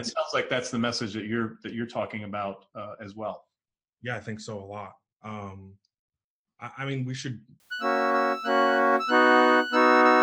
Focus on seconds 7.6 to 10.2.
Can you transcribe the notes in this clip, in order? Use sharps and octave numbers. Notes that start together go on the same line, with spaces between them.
F#6
A#3 C#4 F#4 E6
E6
A#3 C#4 F#4 F#6
E6
B3 D#4 F#4 F#6
B3 D#4 F#4 E6
E6